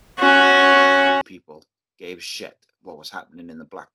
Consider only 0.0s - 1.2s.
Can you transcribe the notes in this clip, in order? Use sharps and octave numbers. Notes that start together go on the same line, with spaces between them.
C#4 F#4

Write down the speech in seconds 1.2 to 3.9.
people gave a shit what was happening in the black